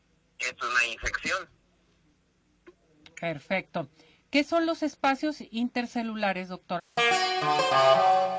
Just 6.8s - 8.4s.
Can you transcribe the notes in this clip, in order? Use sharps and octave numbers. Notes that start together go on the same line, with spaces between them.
A#3
F#4
D3
C5
C3
F#3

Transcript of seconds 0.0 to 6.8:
es una infección. Perfecto. ¿Qué son los espacios intercelulares, doctor?